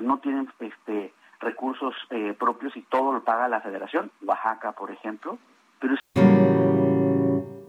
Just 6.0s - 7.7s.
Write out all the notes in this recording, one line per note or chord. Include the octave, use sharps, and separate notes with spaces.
A2 C#3 E3 F#3 G3 A#3